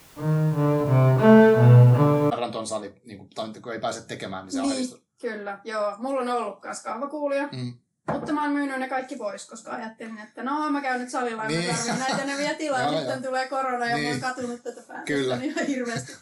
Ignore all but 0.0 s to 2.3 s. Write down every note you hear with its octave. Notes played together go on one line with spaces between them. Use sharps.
D#3
D3
C3
A3
B2
D3